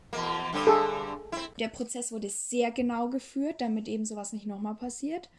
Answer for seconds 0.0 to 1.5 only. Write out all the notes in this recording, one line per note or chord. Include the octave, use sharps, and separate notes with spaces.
E2 B2 A#3
G2 D3 C4
G#4 A4
C4 E4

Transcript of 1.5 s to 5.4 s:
Der Prozess wurde sehr genau geführt, damit eben sowas nicht nochmal passiert.